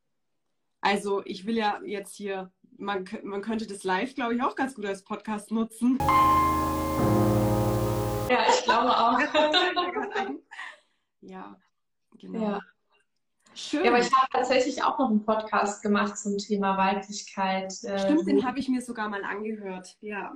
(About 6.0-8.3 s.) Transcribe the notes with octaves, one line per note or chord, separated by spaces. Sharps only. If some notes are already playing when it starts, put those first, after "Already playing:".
Already playing: F1 D#2 D#3 G#5
C6
A#1 G#2 F3 G#3